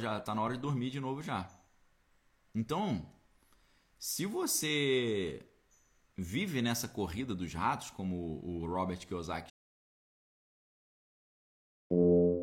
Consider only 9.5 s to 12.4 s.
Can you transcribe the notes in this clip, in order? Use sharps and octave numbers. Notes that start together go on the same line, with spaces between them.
F2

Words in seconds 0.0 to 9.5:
já está na hora de dormir de novo já. Então, se você vive nessa corrida dos ratos, como o Robert Kiyosaki